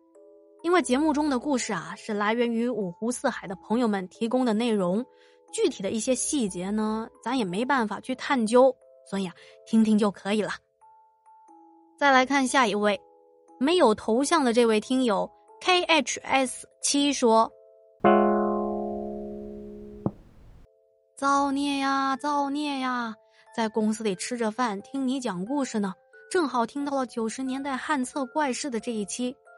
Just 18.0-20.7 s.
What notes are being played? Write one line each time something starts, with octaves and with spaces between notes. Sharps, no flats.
G#3 F4 C#5 E5 F#5